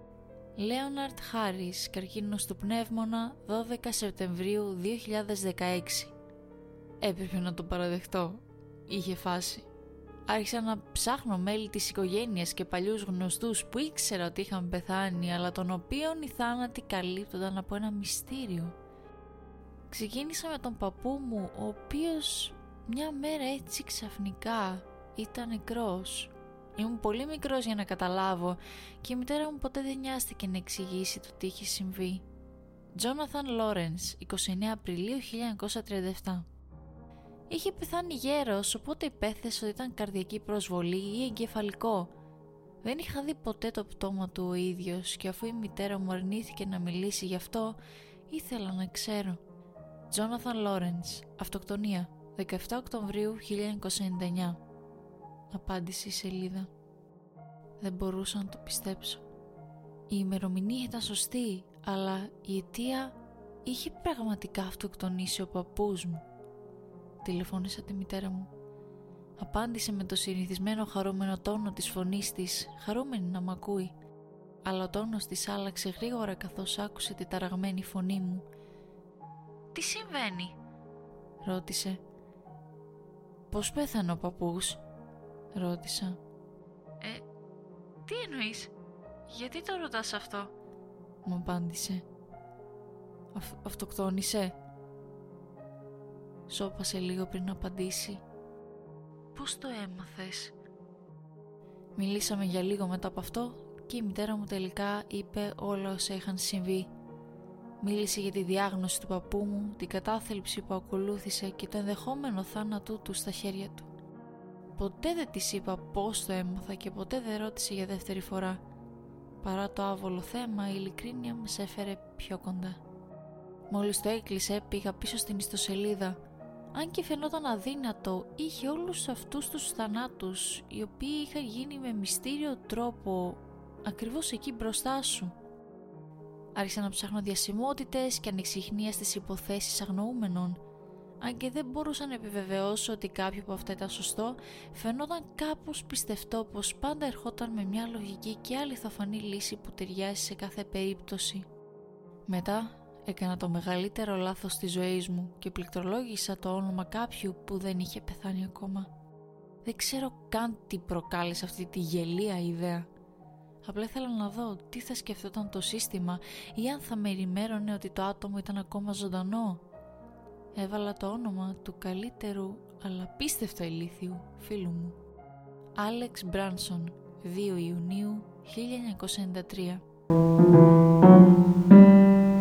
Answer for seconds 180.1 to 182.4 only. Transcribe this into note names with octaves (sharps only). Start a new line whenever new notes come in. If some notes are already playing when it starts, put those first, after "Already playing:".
Already playing: E3
F3
E3
F#3
F3
G3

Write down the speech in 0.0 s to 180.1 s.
Λέοναρτ Χάρις, καρκίνος του πνεύμονα, 12 Σεπτεμβρίου 2016. Έπρεπε να το παραδεχτώ. Είχε φάση. Άρχισα να ψάχνω μέλη της οικογένειας και παλιούς γνωστούς που ήξερα ότι είχαν πεθάνει αλλά των οποίων οι θάνατοι καλύπτονταν από ένα μυστήριο. Ξεκίνησα με τον παππού μου ο οποίος μια μέρα έτσι ξαφνικά ήταν νεκρός Ήμουν πολύ μικρός για να καταλάβω και η μητέρα μου ποτέ δεν νοιάστηκε να εξηγήσει το τι είχε συμβεί. Τζόναθαν Λόρενς, 29 Απριλίου 1937 Είχε πεθάνει γέρος, οπότε υπέθεσε ότι ήταν καρδιακή προσβολή ή εγκεφαλικό. Δεν είχα δει ποτέ το πτώμα του ο ίδιος και αφού η μητέρα μου αρνήθηκε να μιλήσει γι' αυτό, ήθελα να ξέρω. Τζόναθαν Λόρενς, αυτοκτονία, 17 Οκτωβρίου 1999 απάντησε η σελίδα. Δεν μπορούσα να το πιστέψω. Η ημερομηνία ήταν σωστή, αλλά η αιτία είχε πραγματικά αυτοκτονήσει ο παππούς μου. Τηλεφώνησα τη μητέρα μου. Απάντησε με το συνηθισμένο χαρούμενο τόνο της φωνής της, χαρούμενη να μ' ακούει. Αλλά ο τόνος της άλλαξε γρήγορα καθώς άκουσε τη ταραγμένη φωνή μου. «Τι συμβαίνει» ρώτησε. «Πώς πέθανε ο παππούς» ρώτησα. «Ε, τι εννοείς, γιατί το ρωτάς αυτό» μου απάντησε. Αυ, αυτοκτόνησε. Σώπασε λίγο πριν να απαντήσει. Πώς το έμαθες; Μιλήσαμε για λίγο μετά από αυτό και η μητέρα μου τελικά είπε όλα όσα είχαν συμβεί. Μίλησε για τη διάγνωση του παππού μου, την κατάθλιψη που ακολούθησε και το ενδεχόμενο θάνατού του στα χέρια του. Ποτέ δεν της είπα πώς το έμαθα και ποτέ δεν ρώτησε για δεύτερη φορά. Παρά το άβολο θέμα, η ειλικρίνεια μας έφερε πιο κοντά. Μόλις το έκλεισε, πήγα πίσω στην ιστοσελίδα. Αν και φαινόταν αδύνατο, είχε όλους αυτούς τους θανάτους, οι οποίοι είχαν γίνει με μυστήριο τρόπο, ακριβώς εκεί μπροστά σου. Άρχισα να ψάχνω διασημότητες και ανεξιχνίας στις υποθέσεις αγνοούμενων, αν και δεν μπορούσα να επιβεβαιώσω ότι κάποιο από αυτά ήταν σωστό, φαινόταν κάπως πιστευτό πως πάντα ερχόταν με μια λογική και αληθοφανή λύση που ταιριάζει σε κάθε περίπτωση. Μετά έκανα το μεγαλύτερο λάθος της ζωής μου και πληκτρολόγησα το όνομα κάποιου που δεν είχε πεθάνει ακόμα. Δεν ξέρω καν τι προκάλεσε αυτή τη γελία ιδέα. Απλά ήθελα να δω τι θα σκεφτόταν το σύστημα ή αν θα με ενημέρωνε ότι το άτομο ήταν ακόμα ζωντανό έβαλα το όνομα του καλύτερου αλλά πίστευτο ηλίθιου φίλου μου. Άλεξ Μπράνσον, 2 Ιουνίου 1993.